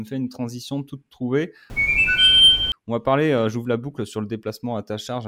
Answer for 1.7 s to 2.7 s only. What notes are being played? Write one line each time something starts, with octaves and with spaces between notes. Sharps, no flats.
C#7
D7
E7
F#6
G7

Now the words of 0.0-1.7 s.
me fait une transition toute trouvée.